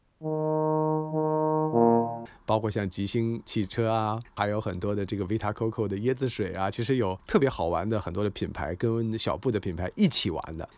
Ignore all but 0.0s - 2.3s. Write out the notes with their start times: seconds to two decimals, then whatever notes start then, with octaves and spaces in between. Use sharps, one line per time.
0.23 D#3
1.13 D#3
1.73 A#2